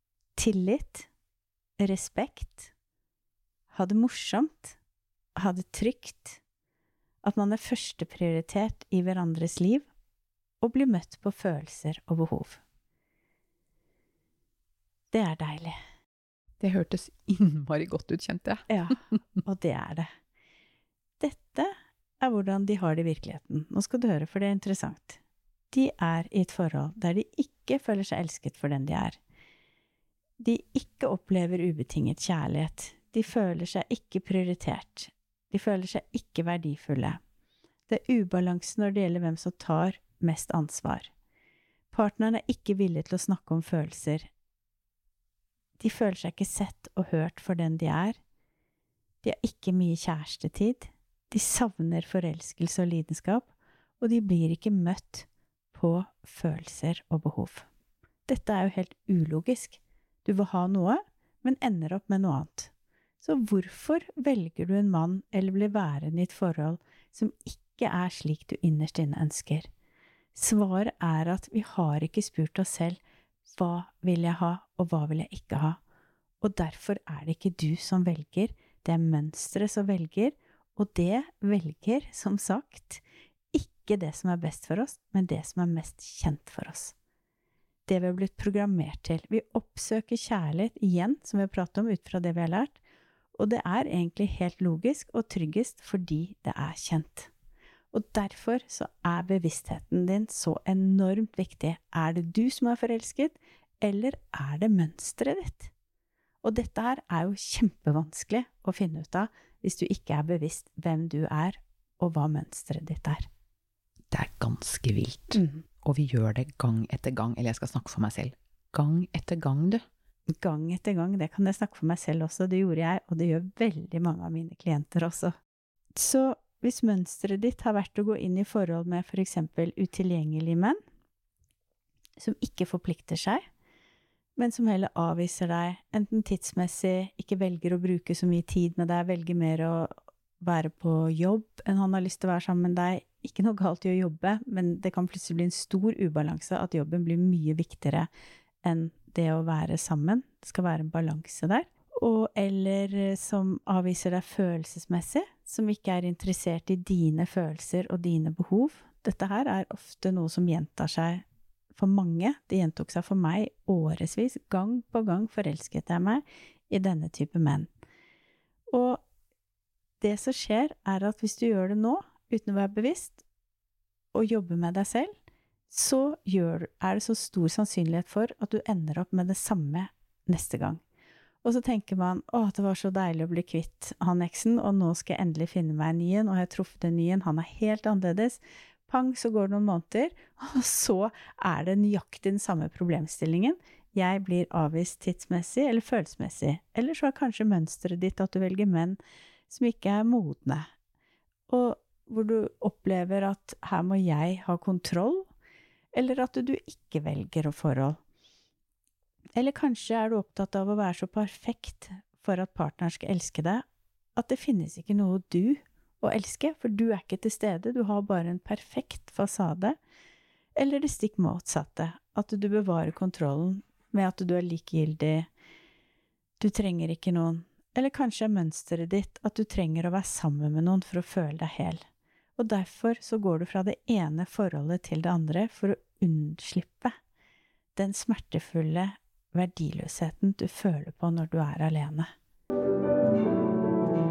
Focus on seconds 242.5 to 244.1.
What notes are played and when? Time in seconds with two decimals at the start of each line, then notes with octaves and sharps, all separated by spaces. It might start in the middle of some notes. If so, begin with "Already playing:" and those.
Already playing: G3 B3 D4 G4 D5
242.62 G3
242.82 B3 D4 G4 D5
243.02 A2
243.22 F#3 A3 E4
243.42 A2
243.62 F#3 A3 E4
243.82 E3